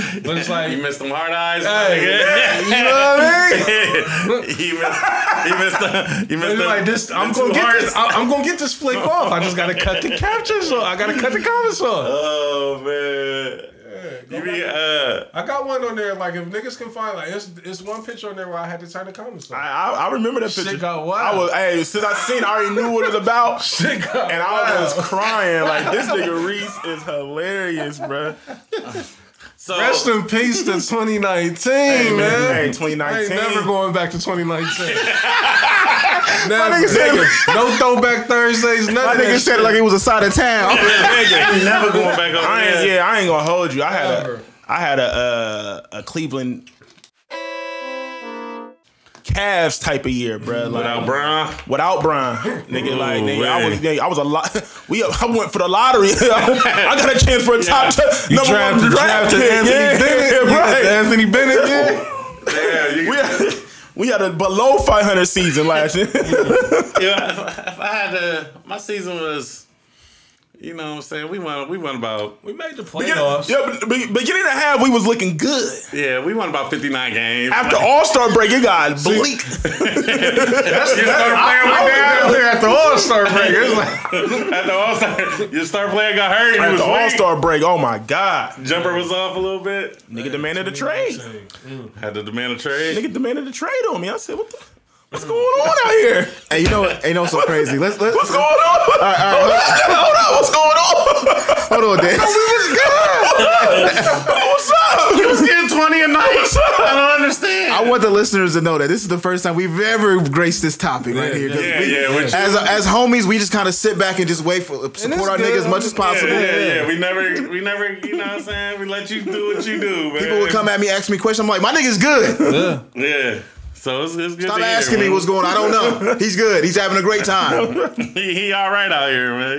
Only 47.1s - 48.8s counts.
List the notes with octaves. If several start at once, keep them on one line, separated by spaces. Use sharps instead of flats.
E4 C5 C#5
C4
A#3 D4 G#4